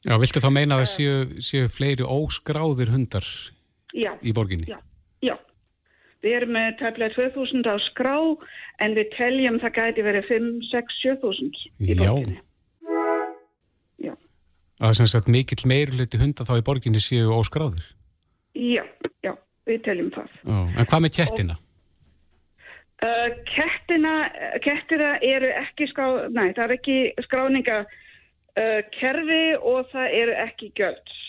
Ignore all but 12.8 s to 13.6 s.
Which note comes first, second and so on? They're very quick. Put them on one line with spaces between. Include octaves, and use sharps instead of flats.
E4 G#4 B4 F#5